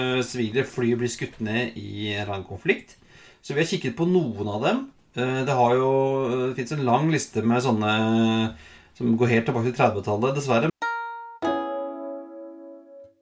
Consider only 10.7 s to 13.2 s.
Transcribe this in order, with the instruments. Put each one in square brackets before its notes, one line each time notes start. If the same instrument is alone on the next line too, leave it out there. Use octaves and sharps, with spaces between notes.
[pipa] A#4
[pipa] B3 G#4 [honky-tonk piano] C#4 E4